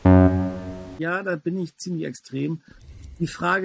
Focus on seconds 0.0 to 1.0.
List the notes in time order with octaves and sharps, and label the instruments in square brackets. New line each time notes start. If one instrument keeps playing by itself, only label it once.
[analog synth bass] F#2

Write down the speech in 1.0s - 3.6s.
ja, da bin ich ziemlich extrem. Die Frage